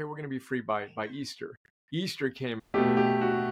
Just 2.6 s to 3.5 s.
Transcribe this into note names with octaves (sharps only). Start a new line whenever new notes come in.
B2 A3 G4
G4
F#4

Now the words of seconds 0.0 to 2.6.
we're going to be free by, by Easter. Easter came